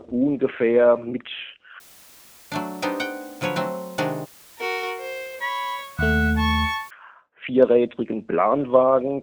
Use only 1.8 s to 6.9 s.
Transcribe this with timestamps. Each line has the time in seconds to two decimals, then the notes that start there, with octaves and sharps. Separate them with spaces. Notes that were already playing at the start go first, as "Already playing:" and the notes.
2.52 F#3 A3 D4
2.82 B3 C4 D4 D#4 G4
3.00 F#5 G5
3.41 D3 F3 F#3 B4 C#5
3.56 F#3 A3 C4 F#4
3.98 C3 D#3 G#3 D4 F#4
4.59 F#4 A#4
4.99 C5
5.41 C#5 B5
5.99 D#2 A3 E5 F#5
6.37 A5 C#6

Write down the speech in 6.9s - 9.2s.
vierrädrigen Planwagen.